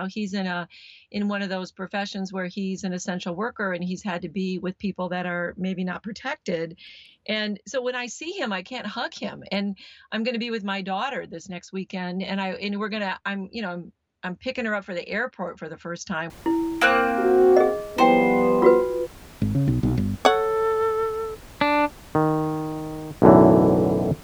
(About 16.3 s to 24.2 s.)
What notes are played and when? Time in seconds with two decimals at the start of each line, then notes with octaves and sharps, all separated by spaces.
16.46 E4
16.81 A#3 C4 F#6
17.18 F#4
17.56 G#4 D#5
17.98 F3 G3 B3 E4 C5 G5
18.62 F4 F#4 B4
19.42 G#1
19.55 C#3
19.67 B1
19.83 B1
19.98 G1
20.25 A4 C#5 F#5
21.61 D4
22.15 D#3
23.22 B1 F#2 A2 D3 E3